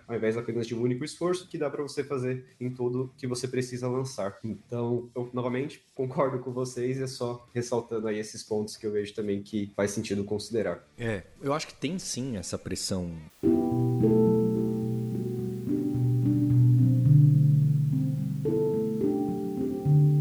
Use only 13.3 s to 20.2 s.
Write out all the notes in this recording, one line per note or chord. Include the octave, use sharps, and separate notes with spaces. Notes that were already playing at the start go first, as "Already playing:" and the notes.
B3 E4 G4
B2
F#3 A3 E4 A4
F#3
A3 E4 G4
B2
G3 B3 F#4
G3
B3 D4 G4
B2
G3 D4
B2
F#3 C4
D3
F#3 A3
E3
G3 C4
G3
B3 E4 A4
A3
D4 G4
F#3
C4 G4
D3